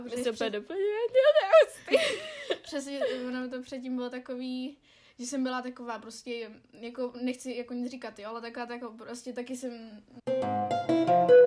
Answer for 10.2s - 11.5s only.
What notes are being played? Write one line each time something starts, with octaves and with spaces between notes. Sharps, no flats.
C4
G#2
F5
E4
F3
B4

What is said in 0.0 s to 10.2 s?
Vy Protože se přes, úplně doplňujete, přesně, ono to předtím bylo takový, že jsem byla taková prostě, jako nechci jako nic říkat, jo, ale taková jako prostě taky jsem